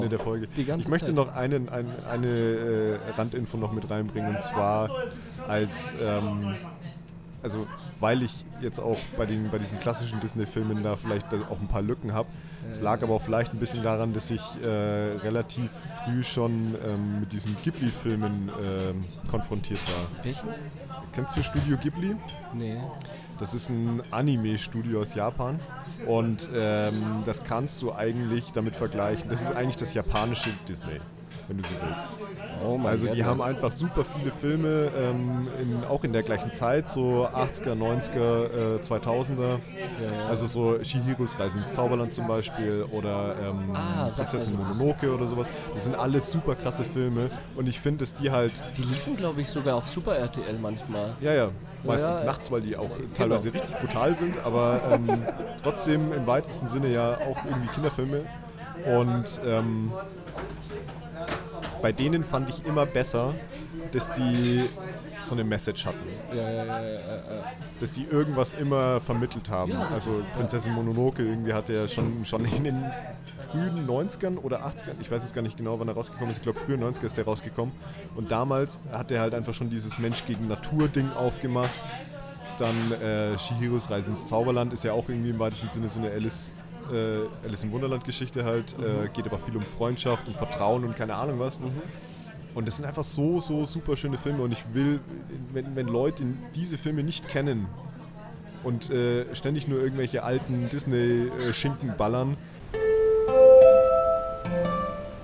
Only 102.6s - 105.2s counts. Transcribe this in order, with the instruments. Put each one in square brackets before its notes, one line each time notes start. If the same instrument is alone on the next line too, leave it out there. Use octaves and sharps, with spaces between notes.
[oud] A4
C4
E5
F3
D5